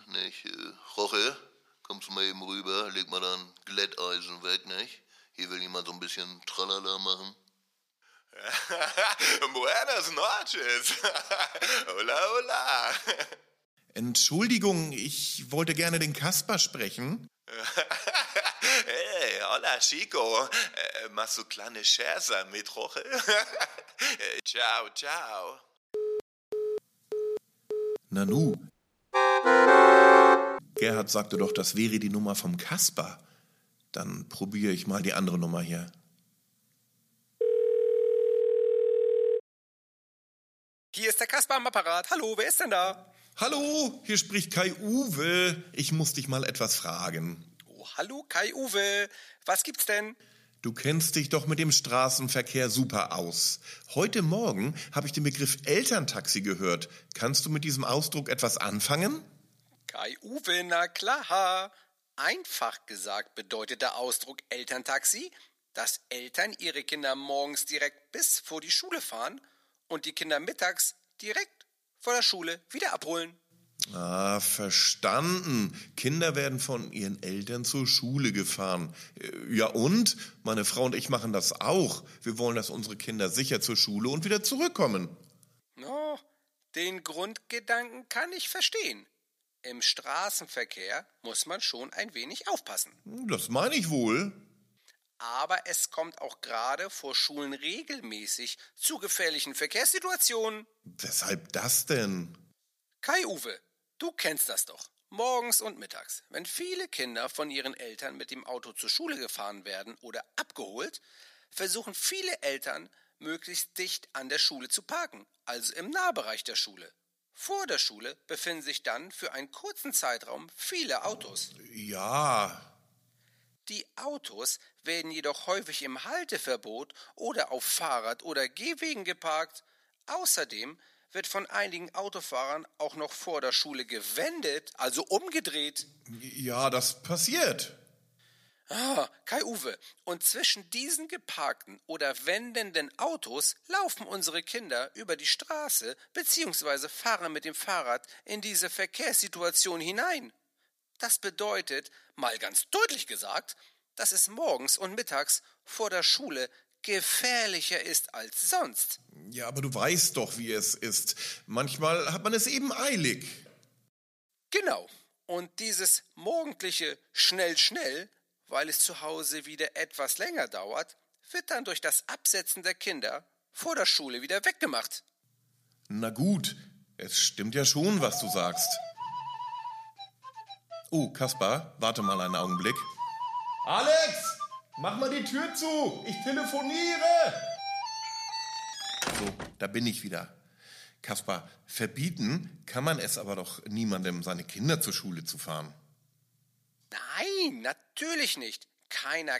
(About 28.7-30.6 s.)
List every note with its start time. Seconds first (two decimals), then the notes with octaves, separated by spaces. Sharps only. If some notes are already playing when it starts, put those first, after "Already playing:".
29.14 G4 C5 G#5 A#5 D6
29.45 C4 F4 A#4 B4
29.66 C#4 F#4 G4 A4 C5